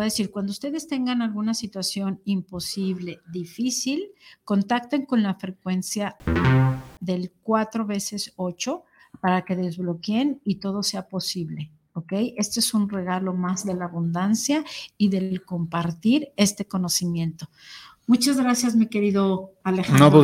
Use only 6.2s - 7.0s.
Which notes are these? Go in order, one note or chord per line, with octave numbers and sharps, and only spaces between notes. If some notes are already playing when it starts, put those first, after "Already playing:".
E2
F2
C3